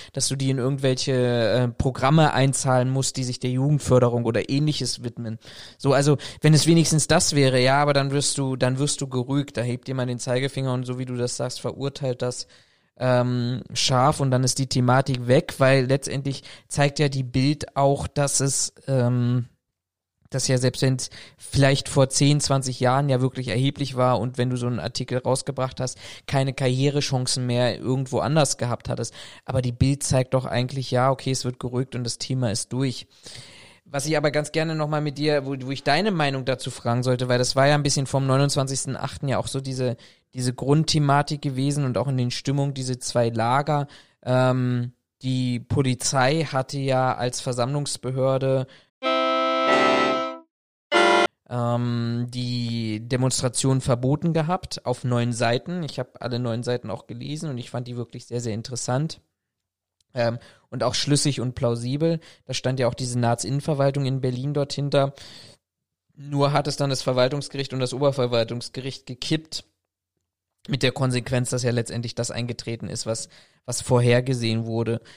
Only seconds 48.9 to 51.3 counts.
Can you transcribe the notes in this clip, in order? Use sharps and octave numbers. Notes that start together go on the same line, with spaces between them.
C4 E4
D2 C3 G3
A2 G3 D4 F4